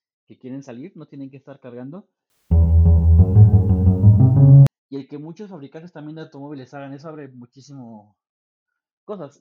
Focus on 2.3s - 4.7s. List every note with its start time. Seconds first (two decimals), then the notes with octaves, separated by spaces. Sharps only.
2.51 E2
2.85 E2
3.19 F#2
3.35 G#2
3.53 F#2
3.69 F#2
3.86 F#2
4.03 G#2
4.20 C3
4.36 C#3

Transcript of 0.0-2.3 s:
quieren salir, no tienen que estar cargando.